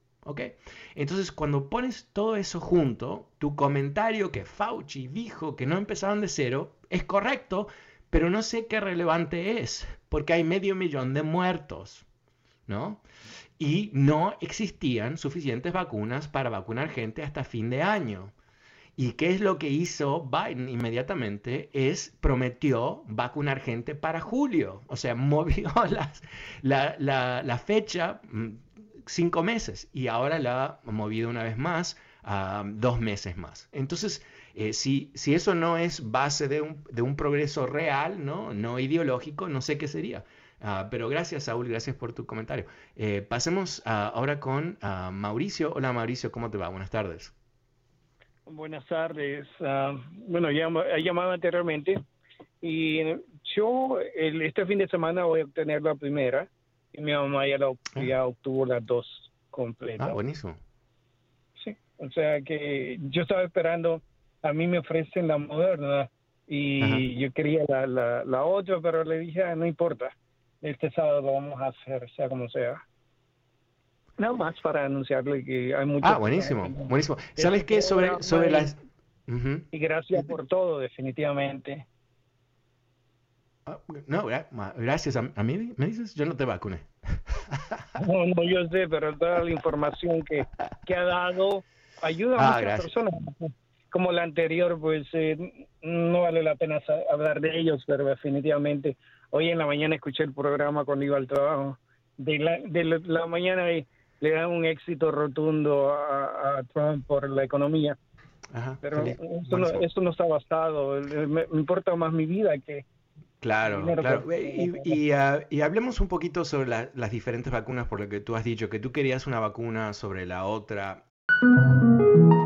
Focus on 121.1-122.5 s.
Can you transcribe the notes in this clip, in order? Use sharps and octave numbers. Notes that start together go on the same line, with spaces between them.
F#6
B3
C3
G2
A#3
G#4
E3
A#5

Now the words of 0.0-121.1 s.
¿Ok? Entonces, cuando pones todo eso junto, tu comentario que Fauci dijo que no empezaban de cero es correcto, pero no sé qué relevante es, porque hay medio millón de muertos, ¿no? Y no existían suficientes vacunas para vacunar gente hasta fin de año. ¿Y qué es lo que hizo Biden inmediatamente? Es prometió vacunar gente para julio. O sea, movió la, fecha mm, cinco meses y ahora la ha movido una vez más a dos meses más. Entonces, eh, si, si, eso no es base de un, progreso real, ¿no? no ideológico, no sé qué sería. Ah, pero gracias, Saúl, gracias por tu comentario. Eh, pasemos ahora con ah, Mauricio. Hola, Mauricio, ¿cómo te va? Buenas tardes. Buenas tardes. Ah, bueno, ya he llamado anteriormente y yo este fin de semana voy a obtener la primera y mi mamá ya, ah. obtuvo las dos completas. Ah, buenísimo. Sí, o sea que yo estaba esperando, a mí me ofrecen la moderna y yo quería la, la, la otra, pero le dije, ah, no importa, este sábado lo vamos a hacer, sea como sea. Nada más para anunciarle que hay mucho. Ah, buenísimo, buenísimo. ¿Sabes qué? Sobre, sobre las... Y gracias por todo, definitivamente. Ah, no, gracias. A, mí me dices, yo no te vacuné. No, no, yo sé, pero toda la información que, que ha dado ayuda a ah, muchas personas. Como la anterior, pues eh, no vale la pena hablar de ellos, pero definitivamente hoy en la mañana escuché el programa cuando iba al trabajo. De la, de la, mañana y le da un éxito rotundo a, Trump por la economía. Pero esto no, está basado. Me, importa más mi vida que... Claro, claro. Y, ah, y, hablemos un poquito sobre las diferentes vacunas, por lo que tú has dicho, que tú querías una vacuna sobre la otra.